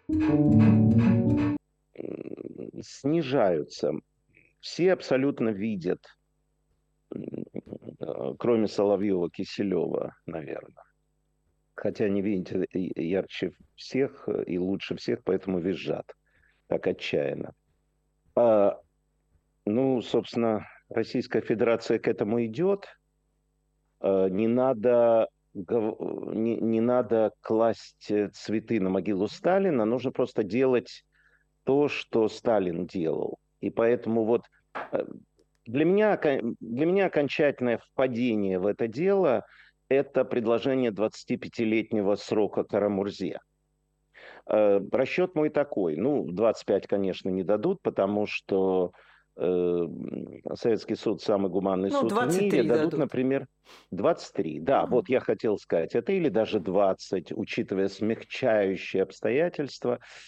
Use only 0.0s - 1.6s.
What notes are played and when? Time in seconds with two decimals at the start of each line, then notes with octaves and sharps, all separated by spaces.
0.09 D#4
0.28 D3
0.48 A2
0.67 F#3
0.86 A#2
1.06 F#3
1.26 D4